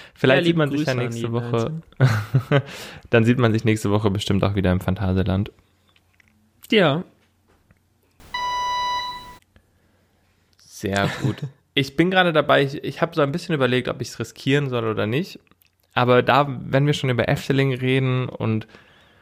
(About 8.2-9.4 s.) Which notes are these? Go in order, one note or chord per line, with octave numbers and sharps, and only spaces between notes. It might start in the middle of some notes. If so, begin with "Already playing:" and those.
B5